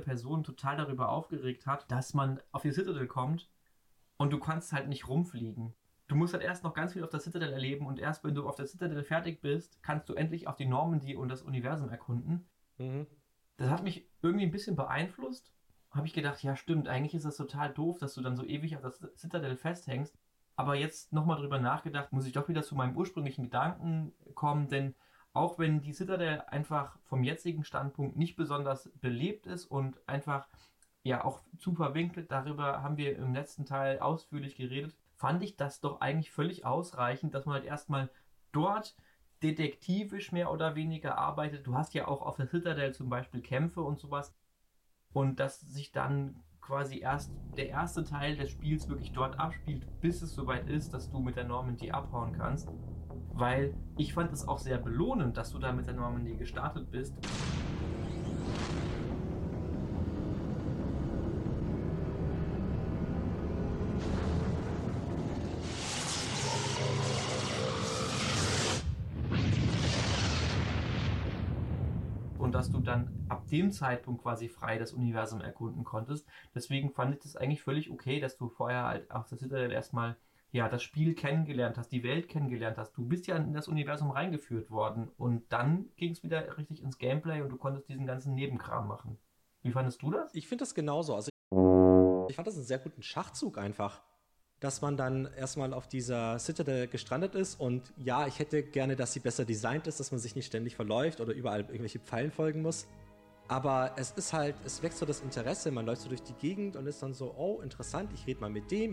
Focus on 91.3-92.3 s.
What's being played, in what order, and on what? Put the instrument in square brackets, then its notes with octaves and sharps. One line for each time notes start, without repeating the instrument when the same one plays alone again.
[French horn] F#2